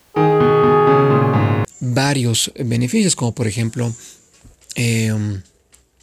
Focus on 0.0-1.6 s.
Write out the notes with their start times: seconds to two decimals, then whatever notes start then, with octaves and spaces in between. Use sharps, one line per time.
0.16 D#3 G#4
0.40 B2
0.63 B2
0.87 C#3
1.10 A#2
1.33 G#2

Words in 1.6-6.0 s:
varios beneficios, como por ejemplo em,